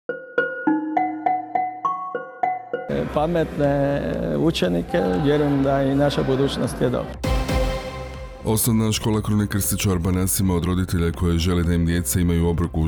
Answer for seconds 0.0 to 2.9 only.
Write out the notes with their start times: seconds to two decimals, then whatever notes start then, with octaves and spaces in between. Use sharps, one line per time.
0.09 C5
0.38 C5
0.67 D#4
0.97 F#5
1.26 F#5
1.55 F#5
1.85 C#6
2.15 C5
2.43 F#5
2.74 C5